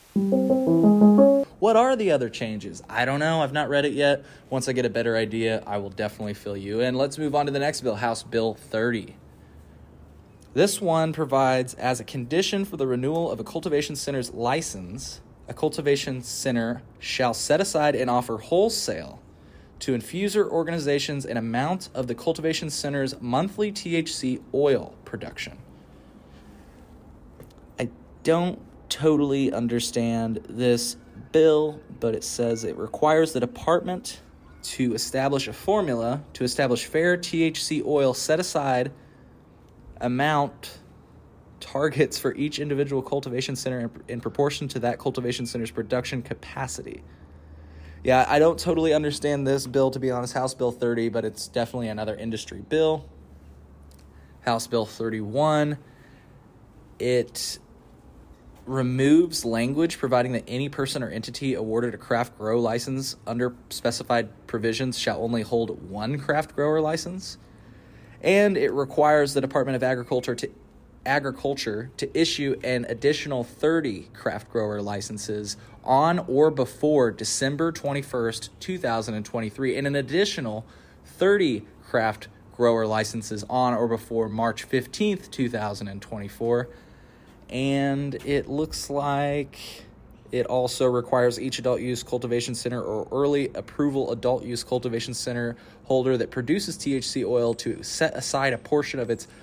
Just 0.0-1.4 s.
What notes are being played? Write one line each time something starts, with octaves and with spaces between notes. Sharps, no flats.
G3
C4
C4
E3
G#3
G#3
C#4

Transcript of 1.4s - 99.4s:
What are the other changes? I don't know. I've not read it yet. Once i get a better idea i will definitely fill you in. Let's move on to the next bill house bill 30 this one provides as a condition for the renewal of a cultivation center's license a cultivation center shall set aside and offer wholesale to infuser organizations an amount of the cultivation center's monthly THC oil production. I don't totally understand this bill, but it says it requires the department to establish a formula to establish fair THC oil set aside amount targets for each individual cultivation center in, in proportion to that cultivation center's production capacity yeah, I don't totally understand this bill, to be honest, House Bill 30, but it's definitely another industry bill. House Bill 31, it removes language providing that any person or entity awarded a craft grow license under specified provisions shall only hold one craft grower license. And it requires the Department of Agriculture to Agriculture to issue an additional 30 craft grower licenses on or before December 21st, 2023, and an additional 30 craft grower licenses on or before March 15th, 2024. And it looks like it also requires each adult use cultivation center or early approval adult use cultivation center holder that produces THC oil to set aside a portion of its